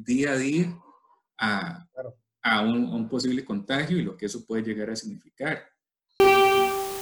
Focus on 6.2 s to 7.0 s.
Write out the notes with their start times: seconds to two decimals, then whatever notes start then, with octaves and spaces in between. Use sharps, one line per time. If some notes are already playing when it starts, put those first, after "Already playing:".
Already playing: G4